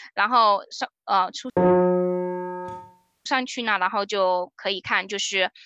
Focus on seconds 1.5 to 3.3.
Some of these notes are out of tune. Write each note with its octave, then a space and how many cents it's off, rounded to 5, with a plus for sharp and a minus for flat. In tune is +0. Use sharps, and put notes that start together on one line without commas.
F#3 -45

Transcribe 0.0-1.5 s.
然后上呃出。